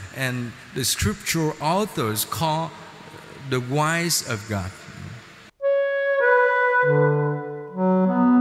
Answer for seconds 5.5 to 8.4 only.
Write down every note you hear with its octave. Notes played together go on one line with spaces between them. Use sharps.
C#5
B4
D3
F#3
B3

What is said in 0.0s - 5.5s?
and the scriptural authors call the wise of God.